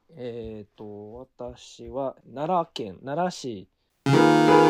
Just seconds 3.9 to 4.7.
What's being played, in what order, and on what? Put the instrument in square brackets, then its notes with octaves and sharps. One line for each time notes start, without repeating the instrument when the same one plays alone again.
[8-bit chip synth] C#3
[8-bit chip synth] D#3 [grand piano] A#3 F4 G#4 B4
[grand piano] A#3 F4 G#4 B4